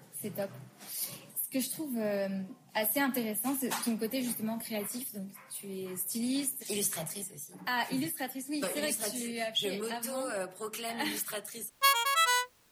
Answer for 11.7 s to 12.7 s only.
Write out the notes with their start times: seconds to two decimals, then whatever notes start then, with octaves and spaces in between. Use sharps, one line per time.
11.83 C#5
11.94 A#4
12.05 C#5
12.16 E5
12.26 B4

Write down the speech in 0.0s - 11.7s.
c'est top ce que je trouve euh, assez intéressant, c'est ton côté justement créatif. Donc, tu es styliste. Illustratrice aussi. Ah, illustratrice, oui. C'est vrai que tu as fait Je m'auto-proclame illustratrice.